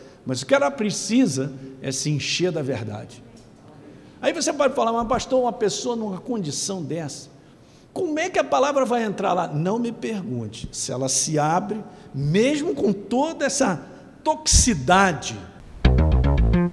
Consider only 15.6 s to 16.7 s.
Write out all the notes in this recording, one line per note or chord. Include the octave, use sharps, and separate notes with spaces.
B1
D#2
B1
C#2
A1
F3